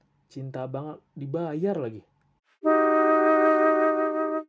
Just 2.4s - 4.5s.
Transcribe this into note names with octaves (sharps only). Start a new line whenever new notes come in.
D#4 F#4 G4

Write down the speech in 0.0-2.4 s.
cinta banget dibayar lagi.